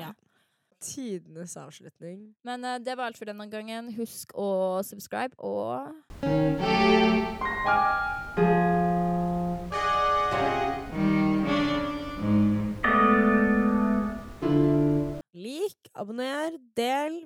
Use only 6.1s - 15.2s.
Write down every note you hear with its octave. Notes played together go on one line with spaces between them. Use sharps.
D#3 C#4
F#3 A3 G4 A4
C6 A#6
D#5 G5 G#5 D6 F6
F3 G#4
G#4 D5 D#5 F#5
C3 C#4 F4 G4
D#3 G3
C#3 D4
D4
G#2
G#3 A3 B3 D5 D#5
D3 D4 E4 F4 A4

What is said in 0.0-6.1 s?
Ja. Tidenes avslutning. Men uh, det var alt for denne gangen. Husk å subscribe og